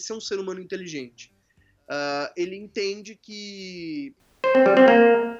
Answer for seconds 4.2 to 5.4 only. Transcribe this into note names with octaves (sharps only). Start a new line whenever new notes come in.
C5
C4
G3
C4
A#3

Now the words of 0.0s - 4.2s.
ser um ser humano inteligente. Uh, ele entende que